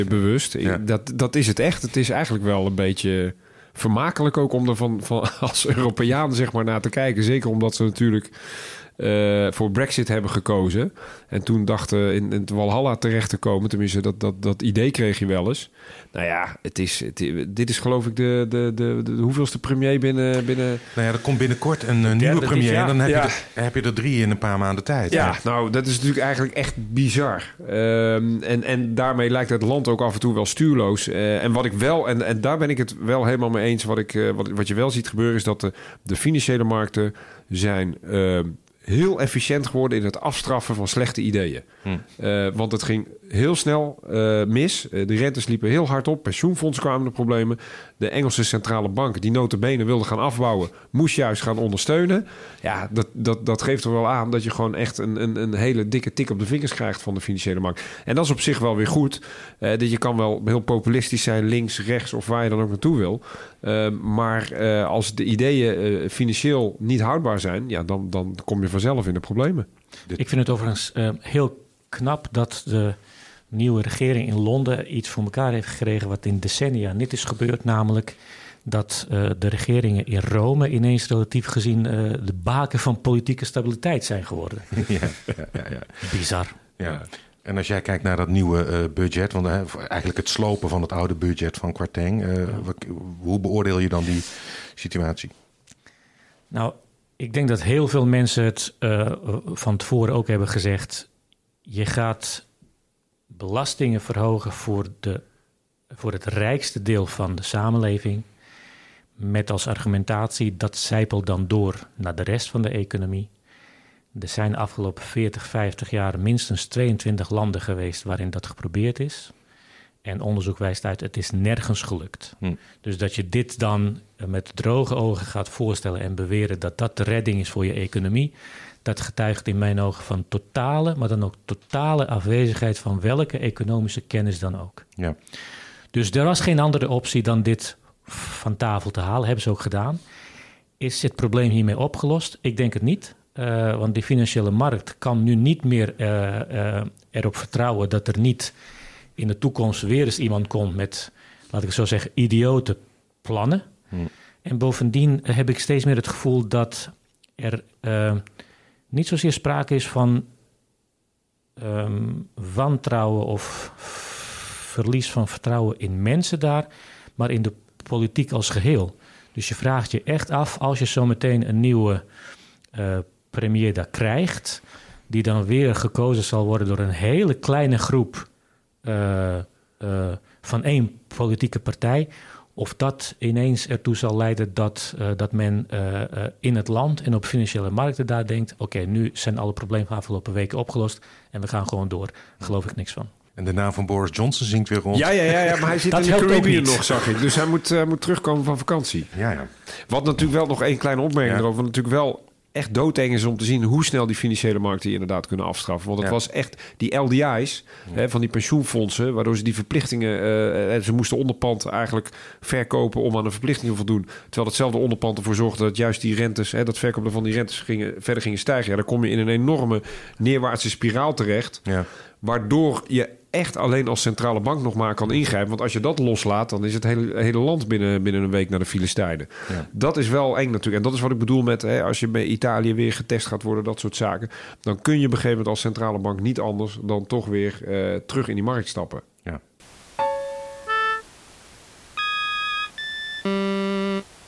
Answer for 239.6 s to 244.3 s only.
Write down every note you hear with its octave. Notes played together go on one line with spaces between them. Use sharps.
C#5 A5
A4
D#6 G#6
A6
G3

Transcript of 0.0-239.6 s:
bewust. Ja. Dat, dat is het echt. Het is eigenlijk wel een beetje vermakelijk ook om er van, van als Europeaan zeg maar naar te kijken. Zeker omdat ze natuurlijk uh, voor Brexit hebben gekozen. En toen dachten in, in het Walhalla terecht te komen. Tenminste, dat, dat, dat idee kreeg je wel eens. Nou ja, het is, het, dit is geloof ik de, de, de, de, hoeveelste premier binnen, binnen... Nou ja, er komt binnenkort een, een nieuwe premier. En dan heb, ja. je er, heb je er drie in een paar maanden tijd. Ja, nou, dat is natuurlijk eigenlijk echt bizar. Um, en, en daarmee lijkt het land ook af en toe wel stuurloos. Uh, en wat ik wel, en, en daar ben ik het wel helemaal mee eens. Wat, ik, uh, wat, wat je wel ziet gebeuren is dat de, de financiële markten zijn... Heel efficiënt geworden in het afstraffen van slechte ideeën. Hm. Uh, want het ging heel snel uh, mis. Uh, de rentes liepen heel hard op. Pensioenfondsen kwamen de problemen. De Engelse centrale bank, die notabene wilde gaan afbouwen... moest juist gaan ondersteunen. Ja, dat, dat, dat geeft er wel aan dat je gewoon echt een, een, een hele dikke tik op de vingers krijgt... van de financiële markt. En dat is op zich wel weer goed. dat je kan wel heel populistisch zijn, links, rechts... of waar je dan ook naartoe wil. maar als de ideeën financieel niet houdbaar zijn... Ja, dan, dan kom je vanzelf in de problemen. Ik vind het overigens uh, heel knap dat de nieuwe regering in Londen iets voor elkaar heeft gekregen wat in decennia niet is gebeurd, namelijk dat uh, de regeringen in Rome ineens relatief gezien uh, de baken van politieke stabiliteit zijn geworden. Ja, ja, ja, ja. Bizar. Ja. En als jij kijkt naar dat nieuwe uh, budget, want eigenlijk het slopen van het oude budget van Kwarteng, hoe beoordeel je dan die situatie? Nou, ik denk dat heel veel mensen het uh, van tevoren ook hebben gezegd. Je gaat belastingen verhogen voor, de, voor het rijkste deel van de samenleving. Met als argumentatie dat zijpelt dan door naar de rest van de economie. Er zijn de afgelopen 40, 50 jaar minstens 22 landen geweest waarin dat geprobeerd is. En onderzoek wijst uit, het is nergens gelukt. Hm. Dus dat je dit dan met droge ogen gaat voorstellen en beweren dat dat de redding is voor je economie, dat getuigt in mijn ogen van totale, maar dan ook totale afwezigheid van welke economische kennis dan ook. Ja. Dus er was geen andere optie dan dit van tafel te halen, hebben ze ook gedaan. Is het probleem hiermee opgelost? Ik denk het niet. Uh, want die financiële markt kan nu niet meer uh, uh, erop vertrouwen dat er niet in de toekomst weer eens iemand komt met, laat ik zo zeggen, idiote plannen. Hmm. En bovendien heb ik steeds meer het gevoel dat er uh, niet zozeer sprake is van um, wantrouwen of verlies van vertrouwen in mensen daar, maar in de politiek als geheel. Dus je vraagt je echt af, als je zometeen een nieuwe uh, premier daar krijgt, die dan weer gekozen zal worden door een hele kleine groep uh, uh, van één politieke partij. Of dat ineens ertoe zal leiden dat, uh, dat men in het land en op financiële markten daar denkt: oké, okay, nu zijn alle problemen van de afgelopen weken opgelost en we gaan gewoon door. Geloof ik niks van. En de naam van Boris Johnson zingt weer rond. Ja, ja, ja, ja maar hij zit in de Caribbean nog, zag ik. Dus hij moet, uh, moet terugkomen van vakantie. Ja, ja. Wat natuurlijk wel nog één kleine opmerking ja. erover. Natuurlijk wel echt doodeng is om te zien hoe snel die financiële markten inderdaad kunnen afstraffen. Want het ja. was echt die LDI's ja. hè, van die pensioenfondsen, waardoor ze die verplichtingen, uh, ze moesten onderpand eigenlijk verkopen om aan de verplichtingen te voldoen. Terwijl hetzelfde onderpand ervoor zorgde dat juist die rentes, hè, dat verkopen van die rentes gingen, verder gingen stijgen. Ja, dan kom je in een enorme neerwaartse spiraal terecht. Ja. Waardoor je echt alleen als centrale bank nog maar kan ingrijpen. Want als je dat loslaat, dan is het hele, hele land binnen, binnen een week naar de Filistijnen. Ja. Dat is wel eng natuurlijk. En dat is wat ik bedoel met hè, als je bij Italië weer getest gaat worden, dat soort zaken. Dan kun je op een gegeven moment als centrale bank niet anders dan toch weer uh, terug in die markt stappen. Ja.